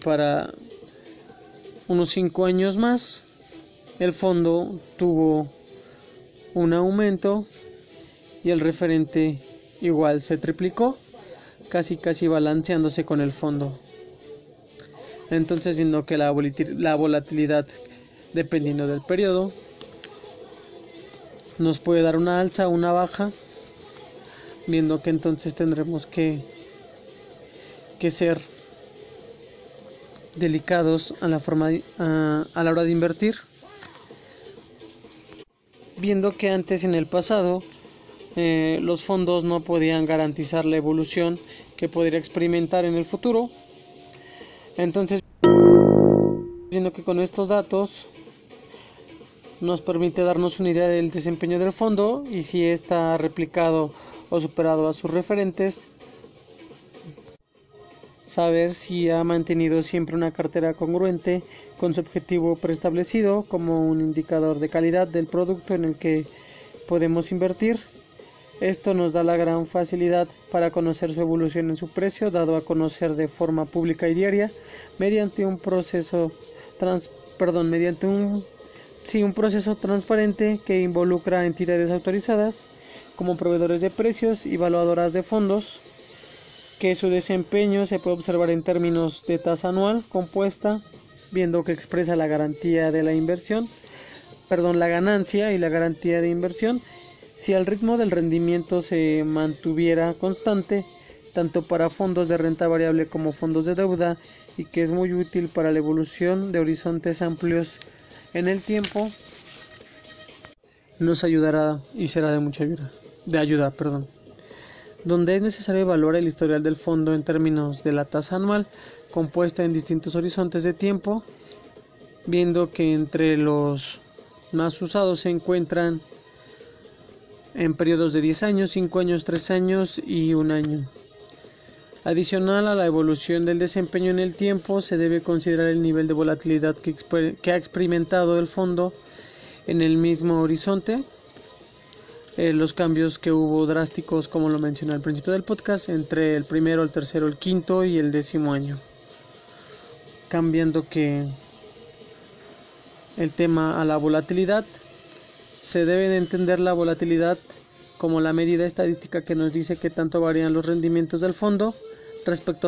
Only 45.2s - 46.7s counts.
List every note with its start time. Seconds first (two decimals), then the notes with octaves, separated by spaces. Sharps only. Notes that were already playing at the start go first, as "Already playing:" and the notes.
45.44 G#1 F4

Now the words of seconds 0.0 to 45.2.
para unos cinco años más el fondo tuvo un aumento y el referente igual se triplicó casi casi balanceándose con el fondo. Entonces viendo que la volatilidad dependiendo del periodo nos puede dar una alza o una baja, viendo que entonces tendremos que, que ser delicados a la, forma, a, a la hora de invertir, viendo que antes en el pasado eh, los fondos no podían garantizar la evolución que podría experimentar en el futuro. Entonces,